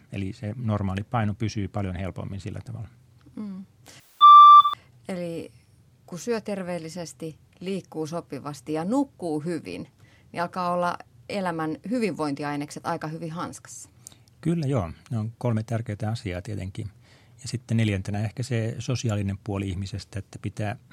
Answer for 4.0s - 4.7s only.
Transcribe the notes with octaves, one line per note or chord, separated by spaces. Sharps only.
D6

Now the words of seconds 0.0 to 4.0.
Eli se normaali paino pysyy paljon helpommin sillä tavalla. Mm.